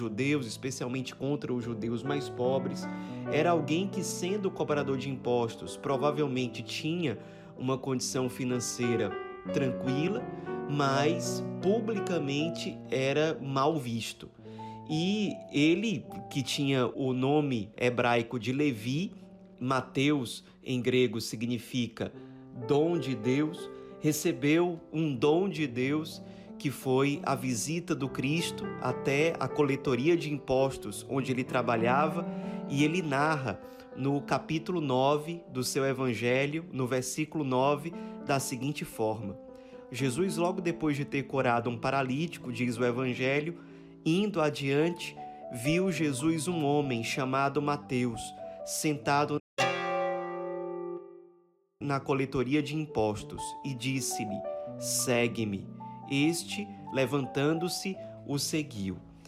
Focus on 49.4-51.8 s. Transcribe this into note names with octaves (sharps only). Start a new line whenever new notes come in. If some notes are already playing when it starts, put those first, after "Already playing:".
F3 G4 C#5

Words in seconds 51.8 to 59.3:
na coletoria de impostos, e disse-lhe: Segue-me. Este, levantando-se, o seguiu.